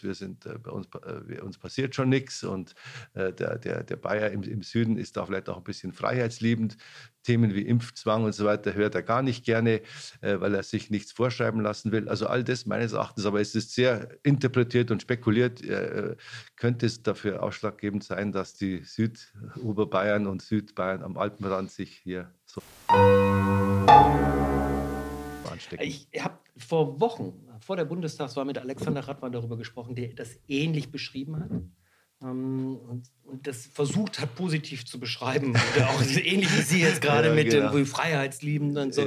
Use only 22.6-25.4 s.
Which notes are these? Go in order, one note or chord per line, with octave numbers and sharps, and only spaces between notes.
G2 B4 A#5
C#2 D3 G#5 A5